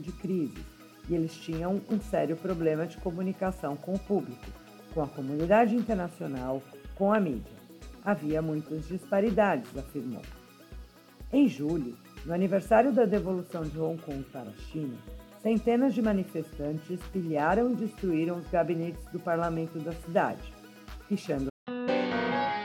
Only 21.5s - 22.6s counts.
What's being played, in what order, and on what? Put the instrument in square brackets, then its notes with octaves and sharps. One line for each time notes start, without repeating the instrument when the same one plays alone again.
[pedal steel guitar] B3
[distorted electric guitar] F#3 A4 [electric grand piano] D4 G4 [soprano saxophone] C5
[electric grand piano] A#1 [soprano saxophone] A#3
[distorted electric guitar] C5 C#5 [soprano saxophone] G#5
[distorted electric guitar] G#3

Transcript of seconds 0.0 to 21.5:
de crises e eles tinham um sério problema de comunicação com o público, com a comunidade internacional, com a mídia. Havia muitas disparidades, afirmou. Em julho, no aniversário da devolução de Hong Kong para a China, centenas de manifestantes pilharam e destruíram os gabinetes do parlamento da cidade, pichando